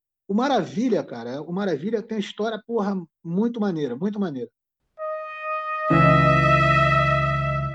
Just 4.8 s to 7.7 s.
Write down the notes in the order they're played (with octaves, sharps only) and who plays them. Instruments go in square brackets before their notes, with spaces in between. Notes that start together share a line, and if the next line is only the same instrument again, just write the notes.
[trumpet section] D#5
[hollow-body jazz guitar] C#2 E3 C#4 [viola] E5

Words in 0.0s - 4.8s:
o Maravilha, cara, o Maravilha tem uma história, porra, muito maneira, muito maneira.